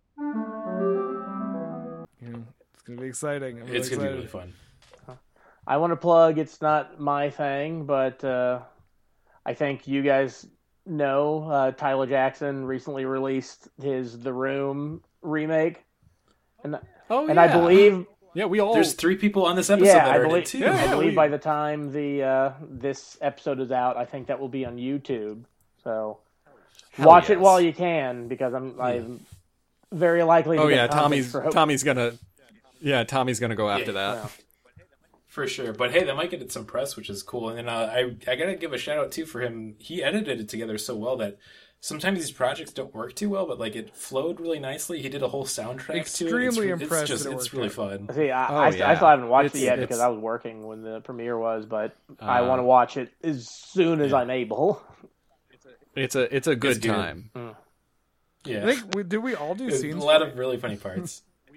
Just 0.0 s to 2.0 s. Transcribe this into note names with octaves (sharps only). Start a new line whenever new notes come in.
D4
A3
A3
F#3
G4
C4
C4
G3
A3
E3
B3
E3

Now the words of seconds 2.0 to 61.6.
you know it's gonna be exciting. Really It's gonna be really fun. I want to plug. It's not my thing, but uh, I think you guys know uh, Tyler Jackson recently released his The Room remake, and Oh, and I believe Yeah, we all. There's three people on this episode yeah, that I are in believe it too. Yeah, I believe we- by the time the uh, this episode is out, I think that will be on YouTube. So watch it while you can because I'm I'm very likely. To oh get yeah, Tommy's for- Tommy's gonna. Yeah, Tommy's gonna go after Yeah. that. For sure, but hey, that might get it some press, which is cool. And then uh, I I gotta give a shout out too for him. He edited it together so well that sometimes these projects don't work too well, but like it flowed really nicely. He did a whole soundtrack to it. Extremely It's, impressed It's just it it's really out. fun. See, I, Oh, I, yeah. I still haven't watched It's- it yet because I was working when the premiere was, but I Uh, want to watch it as soon as I'm able. It's a it's a good, good. time. Yeah, I think we, did we all do scenes? a lot of really funny parts.